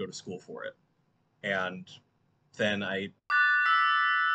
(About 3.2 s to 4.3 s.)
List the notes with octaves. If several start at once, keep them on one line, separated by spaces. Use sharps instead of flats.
D6 F#6 A6
E6 B6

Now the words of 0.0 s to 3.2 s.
go to school for it. And then I